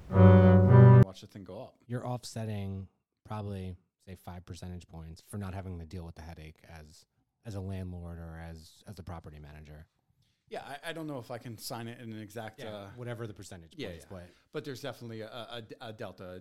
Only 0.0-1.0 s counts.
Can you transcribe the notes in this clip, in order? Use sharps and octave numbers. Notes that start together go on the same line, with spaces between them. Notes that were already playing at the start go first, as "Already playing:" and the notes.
G2 F#3
B2 G3